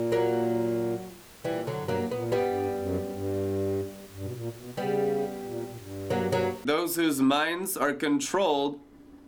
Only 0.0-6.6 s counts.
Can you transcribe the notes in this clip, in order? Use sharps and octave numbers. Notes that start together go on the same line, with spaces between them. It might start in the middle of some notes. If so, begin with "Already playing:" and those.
Already playing: A#2
F#3 A#3
A#2 E3 G3
D3 F#3
G2
F#3 A#3
A#2 B3
F#2 G3 B3
G2
F#2
F#2
G2
G2
B2
A#2
B2
C#3 G3 B3
A#2
A#2
G2
F#3 A#3
F#3 A#3